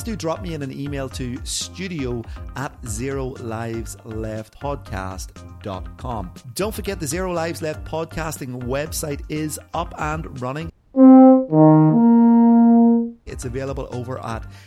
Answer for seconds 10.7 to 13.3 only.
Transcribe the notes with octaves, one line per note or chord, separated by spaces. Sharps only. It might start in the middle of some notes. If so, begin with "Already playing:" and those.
C4
D#3
A#3